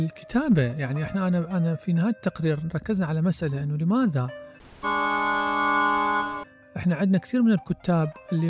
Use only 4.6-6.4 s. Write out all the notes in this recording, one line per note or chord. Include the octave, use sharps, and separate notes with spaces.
G#3 D4 C#6